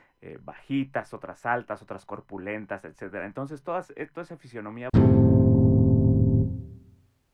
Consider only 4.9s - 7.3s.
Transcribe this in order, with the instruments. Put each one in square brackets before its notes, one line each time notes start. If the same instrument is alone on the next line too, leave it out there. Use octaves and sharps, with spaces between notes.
[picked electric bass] D#1 F#2 A2 C3